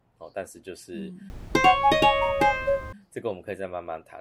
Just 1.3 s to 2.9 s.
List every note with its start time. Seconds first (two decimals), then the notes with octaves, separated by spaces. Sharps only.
1.55 C5
1.64 C#5 F#5
1.83 G#5
1.92 D#5
2.02 C#5 G#5
2.21 A#5
2.41 C5 G#5
2.66 C#5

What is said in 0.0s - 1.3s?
哦，但是就是